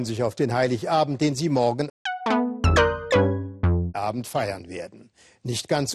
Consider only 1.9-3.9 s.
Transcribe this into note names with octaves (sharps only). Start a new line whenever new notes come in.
F#5
A3 B3
G1 E2 E6
A#4 D5 C6 D#6 F#6 G6
G2 C#4 B4 G#6
F2